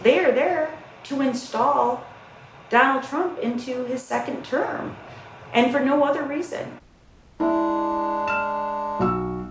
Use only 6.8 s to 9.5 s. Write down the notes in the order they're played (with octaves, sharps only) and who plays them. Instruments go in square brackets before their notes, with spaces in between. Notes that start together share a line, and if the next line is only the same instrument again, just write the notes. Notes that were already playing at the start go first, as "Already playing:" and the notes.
[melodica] G#3 D4 [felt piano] E4
[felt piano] F6 E7
B1 F#4 E6